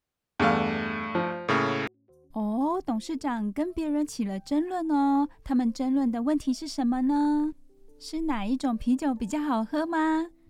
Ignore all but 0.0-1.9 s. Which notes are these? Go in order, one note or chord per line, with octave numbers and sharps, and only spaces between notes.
E2 G2 A3 F5
F3
A2 C#3 A3 A#3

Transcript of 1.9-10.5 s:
哦，董事长跟别人起了争论哦。他们争论的问题是什么呢？是哪一种啤酒比较好喝吗？